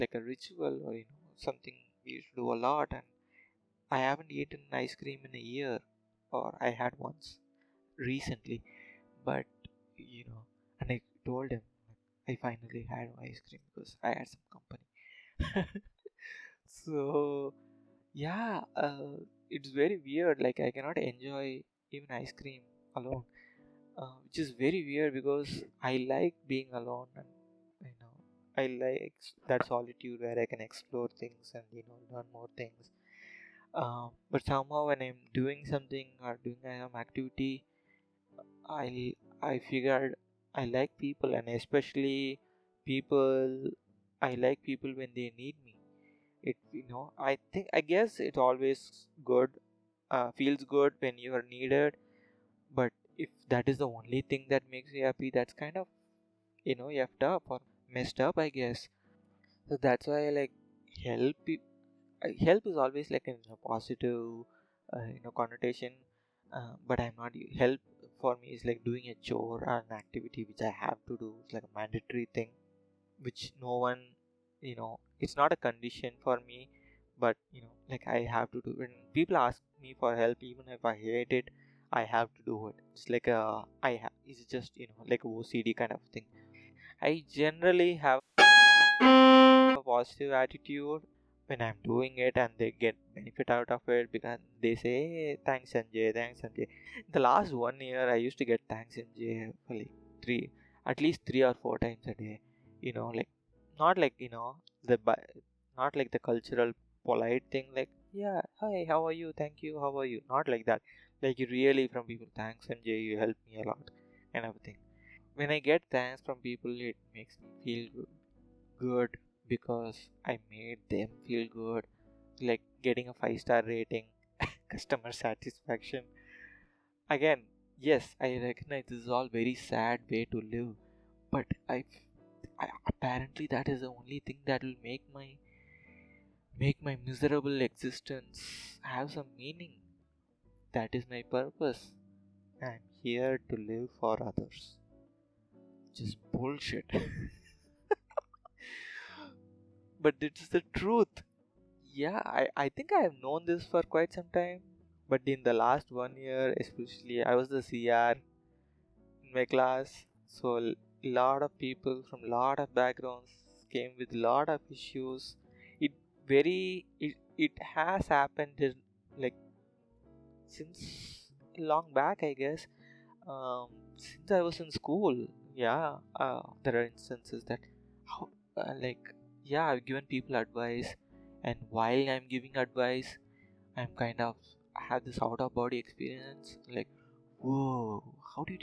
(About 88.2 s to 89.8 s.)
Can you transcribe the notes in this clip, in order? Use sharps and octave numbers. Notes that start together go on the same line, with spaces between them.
G#5
C4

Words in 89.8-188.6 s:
a positive attitude when I'm doing it and they get benefit out of it because they say hey, thanks MJ, thanks MJ. The last one year I used to get thanks MJ for like three at least three or four times a day. You know, like not like you know the not like the cultural polite thing like yeah hi how are you? Thank you how are you? Not like that. Like really from people thanks mj you helped me a lot and everything when i get thanks from people it makes me feel good because i made them feel good like getting a five star rating customer satisfaction again yes i recognize this is all very sad way to live but I, I apparently that is the only thing that will make my make my miserable existence have some meaning. That is my purpose. I'm here to live for others. Just bullshit. but it's the truth. Yeah, I, I think I have known this for quite some time. But in the last one year, especially, I was the CR in my class. So, a lot of people from a lot of backgrounds came with lot of issues It very it, it has happened in, like since long back i guess um, since i was in school yeah uh, there are instances that how uh, like yeah i've given people advice and while i'm giving advice i'm kind of have this out of body experience like whoa how did